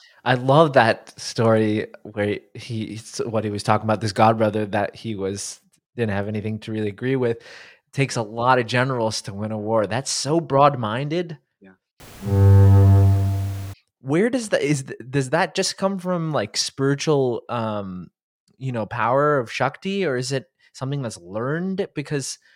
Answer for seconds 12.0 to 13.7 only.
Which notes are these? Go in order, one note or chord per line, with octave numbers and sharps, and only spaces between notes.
G2